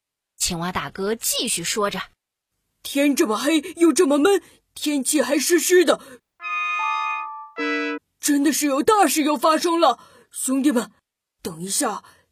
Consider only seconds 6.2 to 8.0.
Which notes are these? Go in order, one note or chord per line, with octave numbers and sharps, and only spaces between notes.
F4 D#6
A5 D6
D4 E4 A#4 B4 E5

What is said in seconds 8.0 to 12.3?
真的是有大事要发生了，兄弟们，等一下，